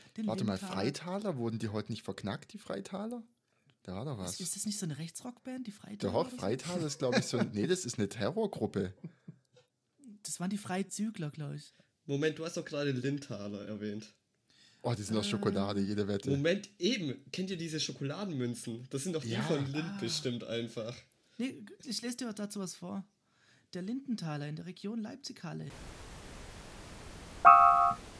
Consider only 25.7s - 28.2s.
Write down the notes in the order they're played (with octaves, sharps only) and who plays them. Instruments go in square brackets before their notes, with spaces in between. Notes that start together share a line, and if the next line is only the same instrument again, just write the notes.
[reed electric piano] F5 G5 C#6 D#6 E6